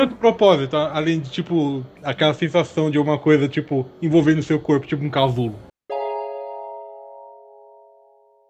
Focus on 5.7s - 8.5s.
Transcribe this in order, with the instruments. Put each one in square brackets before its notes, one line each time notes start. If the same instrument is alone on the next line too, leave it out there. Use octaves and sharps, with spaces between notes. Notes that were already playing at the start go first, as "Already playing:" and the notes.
[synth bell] G#4 C#5 E5 F5 G#5 A#5